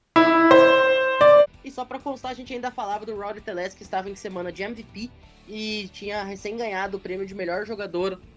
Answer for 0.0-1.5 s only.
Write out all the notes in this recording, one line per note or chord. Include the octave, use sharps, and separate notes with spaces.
E4
C5
D5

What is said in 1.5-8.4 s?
E só pra constar, a gente ainda falava do Rod Teles, que estava em semana de MVP e tinha recém ganhado o prêmio de melhor jogador